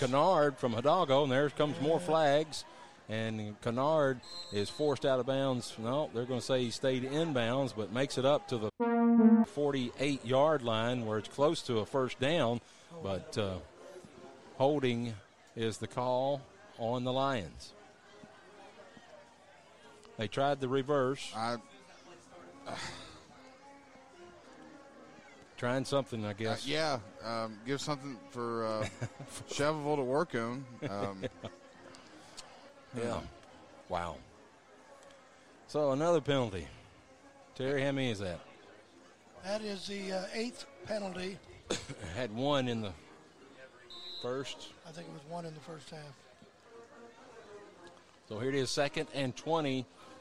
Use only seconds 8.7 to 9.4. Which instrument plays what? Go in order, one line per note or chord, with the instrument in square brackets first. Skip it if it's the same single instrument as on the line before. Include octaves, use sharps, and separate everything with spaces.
[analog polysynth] A#3
A3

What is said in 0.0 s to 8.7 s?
to Kennard from Hidalgo, and there comes more flags. And Kennard is forced out of bounds. No, they're going to say he stayed in bounds, but makes it up to the